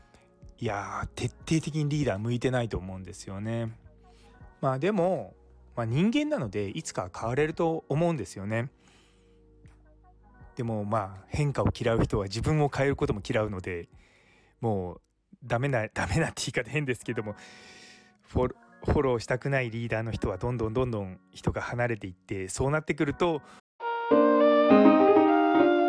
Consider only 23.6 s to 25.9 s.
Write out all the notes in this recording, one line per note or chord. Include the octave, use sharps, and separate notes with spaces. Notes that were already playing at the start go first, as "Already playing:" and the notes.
A#4
A#3 D4 C5
D5
G#3 C4 D#5
C4 D#4
G4
G#4
D#4 G4
F5
D#4
D4 F4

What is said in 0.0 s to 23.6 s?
いや徹底的にリーダー向いてないと思うんですよね。まあでも、まあ、人間なのでいつか変われると思うんですよね。でもまあ変化を嫌う人は自分を変えることも嫌うのでもうダメな ダメなって言い方変ですけどもフォフォローしたくないリーダーの人はどんどんどんどん人が離れていってそうなってくると